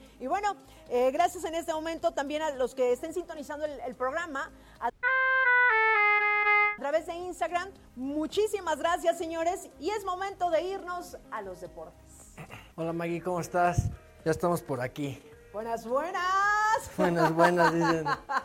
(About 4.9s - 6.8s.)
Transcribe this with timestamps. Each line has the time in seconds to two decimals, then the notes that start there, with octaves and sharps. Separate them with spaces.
5.03 B4
5.07 C5
5.45 B4
5.70 A4
5.95 G#4
6.20 G#4
6.45 G#4